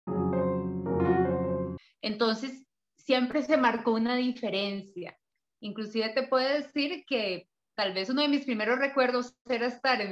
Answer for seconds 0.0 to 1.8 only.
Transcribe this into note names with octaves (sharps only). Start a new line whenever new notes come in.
F2 C#3 F#3 G#4
C5
F2 C#3 F#3 A#4
F4
F#4
C5
C5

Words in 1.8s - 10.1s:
Entonces, siempre se marcó una diferencia. Inclusive te puedo decir que tal vez uno de mis primeros recuerdos era estar en